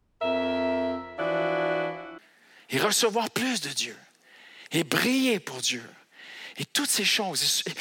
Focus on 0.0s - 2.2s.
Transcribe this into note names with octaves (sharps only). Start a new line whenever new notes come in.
F2 A#4 E5
E3 F3 D4 E4 F#4